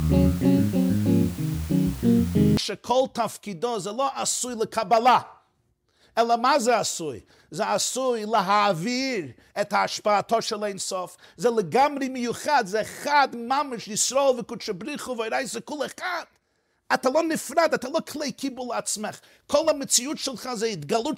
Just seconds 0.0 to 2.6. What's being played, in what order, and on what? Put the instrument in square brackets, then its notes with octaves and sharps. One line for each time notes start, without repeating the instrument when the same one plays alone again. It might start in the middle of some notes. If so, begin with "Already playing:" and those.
Already playing: [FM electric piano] D#2
C#3 F#3 C#4
F2
C3 F#3 C#4
G#2
F#3 C4
G#2
F3 A#3 C#4
F2
C3 D#3
D#2
D#3 F#3 C#4
C2
A#2 F#3 A#3
F2
C3 D#3 G#3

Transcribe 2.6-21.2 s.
שכל תפקידו זה לא עשוי לקבלה, אלא מה זה עשוי? זה עשוי להעביר את השפעתו של אין סוף. זה לגמרי מיוחד, זה אחד ממש, ישרול וקודשא בריחו ואיראי זה כול אחד. אתה לא נפרד, אתה לא כלי קיבול לעצמך. כל המציאות שלך זה התגלות